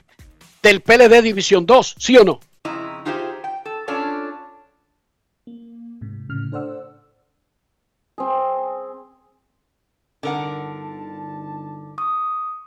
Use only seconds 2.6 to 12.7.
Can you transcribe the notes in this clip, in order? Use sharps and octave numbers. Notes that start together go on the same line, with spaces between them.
F2 C#3 C4 E4 D#5 A#5
D#4 F4 G4 G#4 C5 E5
G5
A4
C#4 D4 F4 A4 C#5
A#3
G#2 C3
A2 C#3 F6
D4 A4 C5 D5 F#5 E6
C4 G#4
G1 D3 D#4 A#4 F#5 A5
C#6 D#6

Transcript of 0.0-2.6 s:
del PLD División 2, ¿sí o no?